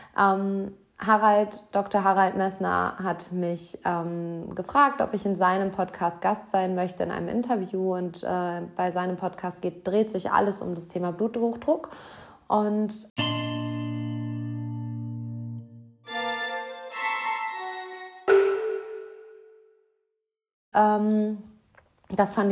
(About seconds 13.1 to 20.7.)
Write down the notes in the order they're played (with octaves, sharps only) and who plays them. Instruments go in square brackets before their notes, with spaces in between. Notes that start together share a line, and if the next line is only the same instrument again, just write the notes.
[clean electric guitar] A#2 D4 D#5 A#5 C6
[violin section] A#3 B4 F5 A5 D6 A6
C5
A5 A#5 C6 C#6 E6 B6
F#4 A#6
[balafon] G4 A4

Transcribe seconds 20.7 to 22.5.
ähm, das fand